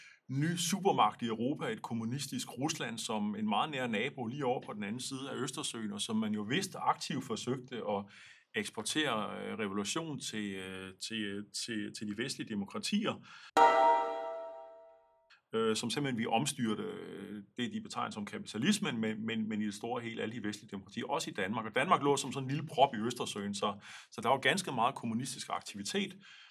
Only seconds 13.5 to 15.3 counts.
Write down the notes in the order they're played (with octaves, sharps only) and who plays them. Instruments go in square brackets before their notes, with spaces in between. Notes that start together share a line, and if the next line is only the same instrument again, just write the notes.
[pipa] G4 A#4 E5